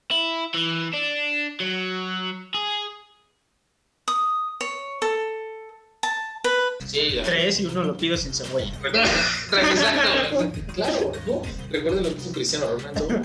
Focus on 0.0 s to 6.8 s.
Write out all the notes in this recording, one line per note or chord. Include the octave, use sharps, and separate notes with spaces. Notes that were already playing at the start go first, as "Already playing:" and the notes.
E4
E3
D4
F#3
G#4
D#6
C#5
A4
A5
B4